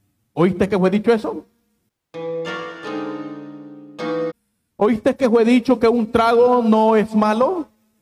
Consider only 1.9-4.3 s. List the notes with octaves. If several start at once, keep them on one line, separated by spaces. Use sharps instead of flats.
E3
E4 F#4 A#4 D5 F5
D3 G#3 C4 D#4
E3 A#3 D#4 F#4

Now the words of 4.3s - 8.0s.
¿Oíste que fue dicho que un trago no es malo?